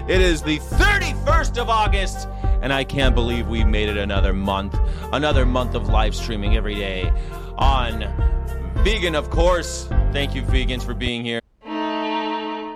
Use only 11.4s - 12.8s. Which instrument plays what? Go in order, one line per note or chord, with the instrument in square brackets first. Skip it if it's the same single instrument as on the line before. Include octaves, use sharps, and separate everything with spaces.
[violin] A3 D#4